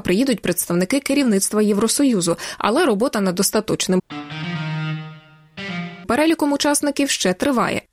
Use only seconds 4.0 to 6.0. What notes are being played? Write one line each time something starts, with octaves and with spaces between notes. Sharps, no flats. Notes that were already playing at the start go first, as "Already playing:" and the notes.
D3
D#3
F3
D#3
G3
F3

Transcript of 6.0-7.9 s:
переліком учасників ще триває.